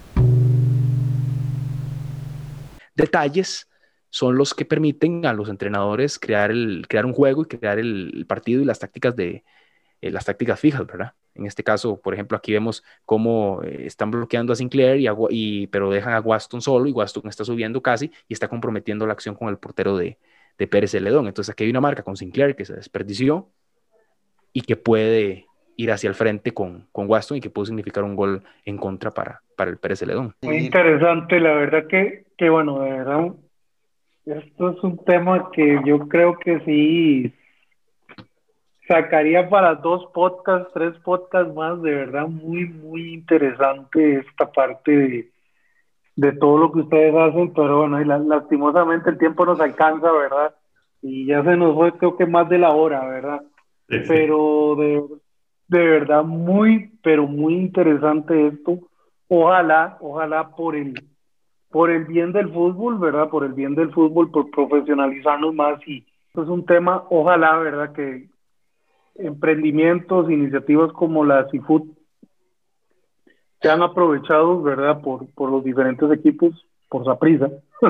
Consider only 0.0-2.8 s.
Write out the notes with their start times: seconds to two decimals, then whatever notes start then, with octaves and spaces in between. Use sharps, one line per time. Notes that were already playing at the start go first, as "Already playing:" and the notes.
0.17 B2 D3